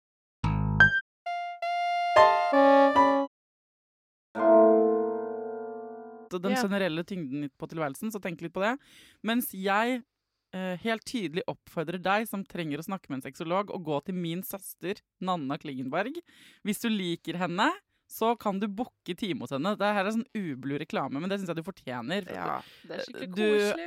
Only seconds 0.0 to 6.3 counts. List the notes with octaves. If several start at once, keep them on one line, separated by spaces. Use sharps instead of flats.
G#1
G6
F5
F5
D#5 A5 C6
C#4 D5
C#4 B5
A2 A#3 B3 C6